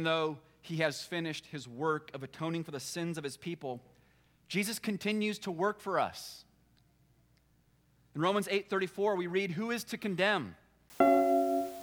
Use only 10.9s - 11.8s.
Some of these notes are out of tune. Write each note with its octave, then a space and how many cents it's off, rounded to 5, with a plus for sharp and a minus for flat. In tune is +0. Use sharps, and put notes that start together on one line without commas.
C#4 +0 F#4 +0 F5 -45